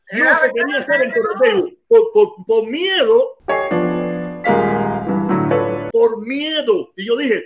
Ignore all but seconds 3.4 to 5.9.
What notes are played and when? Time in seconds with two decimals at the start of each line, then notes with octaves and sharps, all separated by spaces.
3.48 G4 A4 C#5 D#5 G#5 C7
3.71 F3 B3 D4
4.44 D#1 G#3 A#3 F5 B6
5.06 G2 E3
5.29 A2 D3 F#3
5.51 D4 F4 A4 B4 C#5